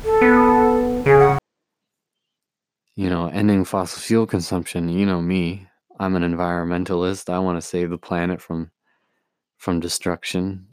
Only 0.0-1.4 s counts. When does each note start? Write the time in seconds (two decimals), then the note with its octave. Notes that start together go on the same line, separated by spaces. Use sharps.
0.05 A4
0.21 B3
1.06 C#3 G#4
1.20 F#5